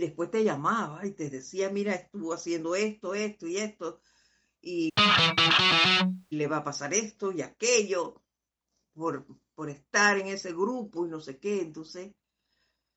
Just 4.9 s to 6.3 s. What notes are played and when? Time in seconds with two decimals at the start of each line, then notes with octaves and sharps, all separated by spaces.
4.98 G#3
5.19 E3
5.39 E3
5.60 F#3
5.72 E3
5.85 F#3